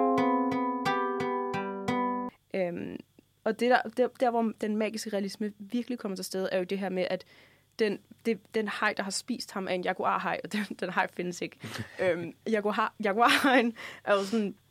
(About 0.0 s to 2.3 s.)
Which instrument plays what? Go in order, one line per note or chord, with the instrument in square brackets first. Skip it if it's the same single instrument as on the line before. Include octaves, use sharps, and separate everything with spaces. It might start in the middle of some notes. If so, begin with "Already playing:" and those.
Already playing: [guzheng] C4 F4 G#4
B3
B3
B3 G4
B3
G3
B3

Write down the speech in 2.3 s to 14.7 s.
Øh, og det der, der, der, hvor den magiske realisme virkelig kommer til stede, er jo det her med, at den, det, den hej, der har spist ham, er en jaguarhaj, og den, den hej findes ikke. øhm, jaguar, jaguarhajen er jo sådan